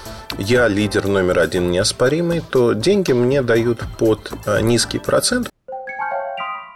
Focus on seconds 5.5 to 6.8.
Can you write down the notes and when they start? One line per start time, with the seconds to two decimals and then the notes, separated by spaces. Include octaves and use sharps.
5.68 C5 G5
5.87 G#6 C#7
5.99 G#5 A5 C6 C#6 F6 G6
6.11 C#5 E5 F5 G5
6.37 C6 D#6 F6 B6 D7 F7
6.55 B5 C#6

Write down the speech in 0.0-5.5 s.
я лидер номер один неоспоримый, то деньги мне дают под а, низкий процент.